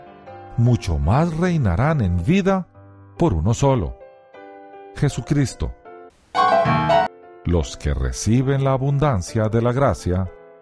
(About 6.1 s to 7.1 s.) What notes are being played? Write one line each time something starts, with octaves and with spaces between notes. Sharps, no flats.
F#5 G5 C6 C#6
E5 G5
D#2
E5 F#5 A#5 B5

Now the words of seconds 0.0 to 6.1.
mucho más reinarán en vida por uno solo, Jesucristo,